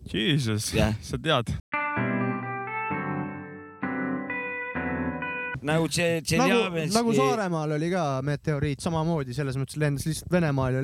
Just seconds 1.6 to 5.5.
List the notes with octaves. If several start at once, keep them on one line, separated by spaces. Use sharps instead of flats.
D4
B2 G3 C4 E4
G4
G4
A4
G2 D3 F#3 C4
G2 D3 F#3 C4 B4
B4
E2 D3 F#3 C4 B4
B4